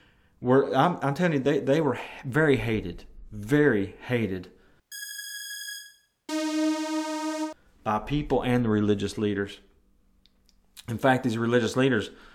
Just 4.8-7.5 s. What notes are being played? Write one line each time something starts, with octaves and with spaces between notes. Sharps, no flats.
G#6
D#4